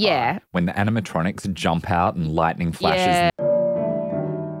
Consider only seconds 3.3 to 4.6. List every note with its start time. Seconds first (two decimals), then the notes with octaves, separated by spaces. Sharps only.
3.39 C#3 F3 A#3 C#4 D5
3.75 G2 E3 A3
4.10 G2 D#3 F#3 E5